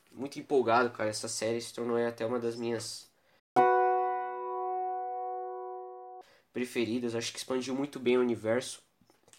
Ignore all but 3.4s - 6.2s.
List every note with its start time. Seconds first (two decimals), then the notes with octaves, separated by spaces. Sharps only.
3.56 F#4 B4 F#5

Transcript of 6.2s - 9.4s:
preferidas. Acho que expandiu muito bem o universo